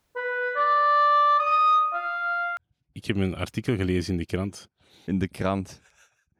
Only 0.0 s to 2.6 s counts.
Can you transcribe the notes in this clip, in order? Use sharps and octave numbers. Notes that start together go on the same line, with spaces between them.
B4
D5
D#6
F5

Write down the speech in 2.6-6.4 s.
ik heb een artikel gelezen in de krant. In de krant.